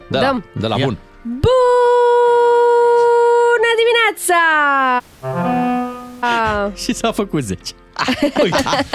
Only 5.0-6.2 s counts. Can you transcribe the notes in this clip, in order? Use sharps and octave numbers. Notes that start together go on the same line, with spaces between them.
C3
F3
B3